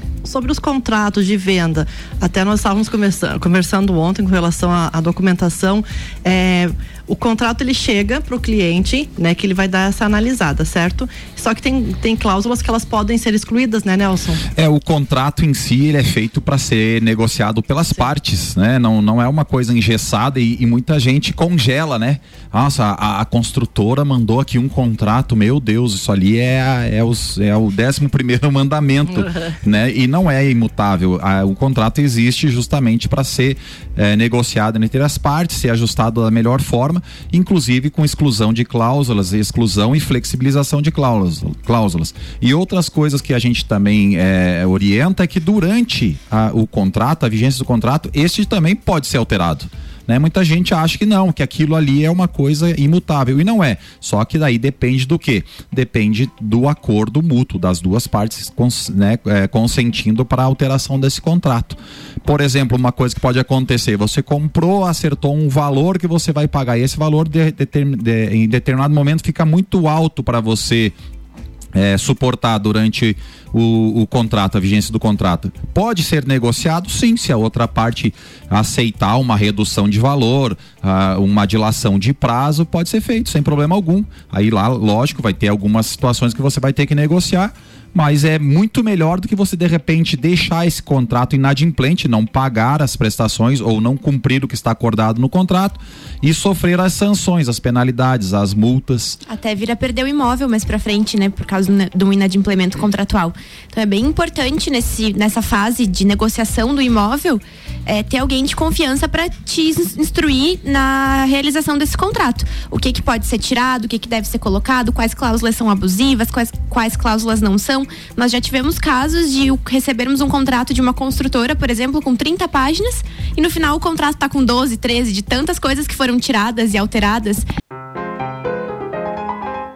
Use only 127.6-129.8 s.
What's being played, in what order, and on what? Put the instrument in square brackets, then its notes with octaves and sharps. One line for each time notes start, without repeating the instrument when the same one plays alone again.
[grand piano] C3
F3 G#3 C4
[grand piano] C3 [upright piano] G5
[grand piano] F3 G#3 C4 [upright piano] B4
[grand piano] C3 [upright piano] G#4
[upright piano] G4
[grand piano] F3 G#3 C4 [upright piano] D#5
[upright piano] G#5
[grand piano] G#3 [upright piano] G#5
[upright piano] B5
[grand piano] G4 [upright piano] G#5
[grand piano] C4
[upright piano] G#5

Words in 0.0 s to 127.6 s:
sobre os contratos de venda, até nós estávamos conversando, conversando ontem com relação à, à documentação. É, o contrato ele chega para o cliente, né, que ele vai dar essa analisada, certo? Só que tem, tem cláusulas que elas podem ser excluídas, né, Nelson? É, o contrato em si ele é feito para ser negociado pelas Sim. partes, né? Não, não é uma coisa engessada e, e muita gente congela, né? Nossa, a, a, construtora mandou aqui um contrato, meu Deus, isso ali é, é, os, é o décimo primeiro mandamento, né? E não é imutável. A, o contrato existe justamente para ser é, negociado entre as partes, ser ajustado da melhor forma inclusive com exclusão de cláusulas, exclusão e flexibilização de cláusulas. cláusulas. E outras coisas que a gente também é, orienta é que durante a, o contrato, a vigência do contrato, este também pode ser alterado. Né? Muita gente acha que não, que aquilo ali é uma coisa imutável e não é. Só que daí depende do que? Depende do acordo mútuo das duas partes cons, né, é, consentindo para a alteração desse contrato. Por exemplo, uma coisa que pode acontecer: você comprou, acertou um valor que você vai pagar e esse valor de, de, de, em determinado momento fica muito alto para você é, suportar durante o, o contrato, a vigência do contrato. Pode ser negociado, sim, se a outra parte aceitar uma redução de valor, uh, uma dilação de prazo, pode ser feito sem problema algum. Aí lá, lógico, vai ter algumas situações que você vai ter que negociar mas é muito melhor do que você de repente deixar esse contrato inadimplente, não pagar as prestações ou não cumprir o que está acordado no contrato e sofrer as sanções, as penalidades, as multas. Até vir a perder o imóvel mais para frente, né, por causa do inadimplemento contratual. Então é bem importante nesse, nessa fase de negociação do imóvel é, ter alguém de confiança para te instruir na realização desse contrato. O que, que pode ser tirado, o que, que deve ser colocado, quais cláusulas são abusivas, quais, quais cláusulas não são. Nós já tivemos casos de recebermos um contrato de uma construtora, por exemplo, com 30 páginas, e no final o contrato está com 12, 13, de tantas coisas que foram tiradas e alteradas.